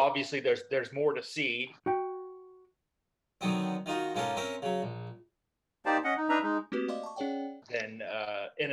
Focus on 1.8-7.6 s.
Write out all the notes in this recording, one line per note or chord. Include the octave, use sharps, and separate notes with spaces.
F#4 G5
D3 D#3 F#3 B3 C4
D#3 D#4 F4 F#4
G#2 A#3 C#4 F4 A4 A#4
C4 C#4 A#4 E5
C#3 F#3
A#1
A#3 D#4 G4 C5 D5 A5
C#4 D#5 F#5
D#4
D4 D#4 B4 E5 A#5
G#3 D#4
A3 A#3 C4 F#4 G4 B4
D5 D#5 F5 C6 D6
A5 C#6
C#4 G#4 C#5 D5 F#5 G5